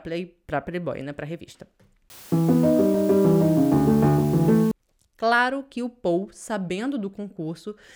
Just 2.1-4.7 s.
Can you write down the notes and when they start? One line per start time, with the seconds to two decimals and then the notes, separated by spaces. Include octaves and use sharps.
2.32 E3
2.48 B3
2.63 D#4
2.79 G3
2.94 D#4
3.09 G3
3.25 E3
3.41 D#4
3.56 C#3
3.72 D2
3.87 A3
4.02 D2
4.18 D2
4.33 E3
4.48 A3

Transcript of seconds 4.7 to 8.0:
Claro que o Paul, sabendo do concurso,